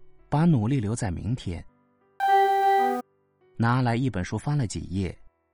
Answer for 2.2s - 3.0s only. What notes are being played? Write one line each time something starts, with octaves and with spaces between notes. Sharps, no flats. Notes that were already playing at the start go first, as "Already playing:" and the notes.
Already playing: G5
G4
G4
G4
B3